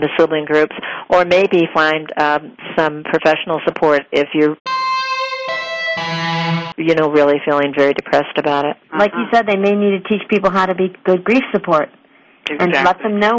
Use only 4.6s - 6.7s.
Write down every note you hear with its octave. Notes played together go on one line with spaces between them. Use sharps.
C5
E5
E3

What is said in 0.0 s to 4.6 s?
to sibling groups, or maybe find um, some professional support if you're